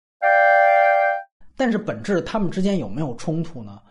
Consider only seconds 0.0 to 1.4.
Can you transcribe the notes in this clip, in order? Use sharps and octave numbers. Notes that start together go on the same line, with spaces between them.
D5 F5 G5